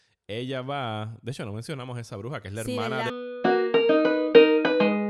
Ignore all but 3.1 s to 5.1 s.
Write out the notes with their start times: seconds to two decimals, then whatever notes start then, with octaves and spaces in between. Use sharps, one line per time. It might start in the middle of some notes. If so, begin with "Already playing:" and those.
Already playing: B3
3.44 A#3 F#4
3.74 A#4
3.89 D#4
4.05 B4
4.35 D#4 A#4
4.65 B4
4.80 G#3